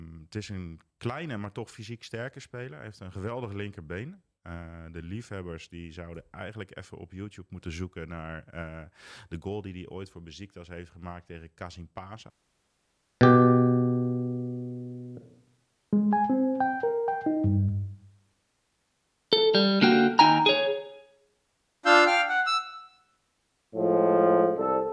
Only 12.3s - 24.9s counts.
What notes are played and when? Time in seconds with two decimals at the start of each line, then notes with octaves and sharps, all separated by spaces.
13.21 B2 G4
15.93 G#3
16.13 G#5
16.30 C4
16.60 G5
16.83 A#4
17.08 G5
17.26 D#4
17.44 G2
19.33 A4
19.55 G3
19.81 D3 A#3 F#4 G5
20.19 D#2 D#4 G5 G#5 A#5
20.46 G#4 C#5
21.86 D4 F4 F5 E6 G6
22.07 F5 G5 F6
22.29 F#5
22.46 E6
23.75 A2 F3 G#3
24.57 C2 A4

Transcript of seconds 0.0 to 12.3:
het is een kleine, maar toch fysiek sterke speler. Hij heeft een geweldig linkerbeen. Uh, de liefhebbers die zouden eigenlijk even op YouTube moeten zoeken naar uh, de goal die hij ooit voor Besiktas heeft gemaakt tegen Kasim Pasa.